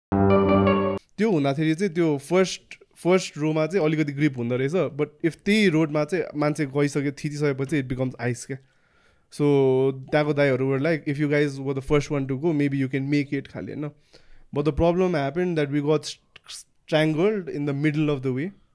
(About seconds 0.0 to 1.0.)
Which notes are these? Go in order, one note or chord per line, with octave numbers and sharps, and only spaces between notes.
G2
D5
G2 D5
C#5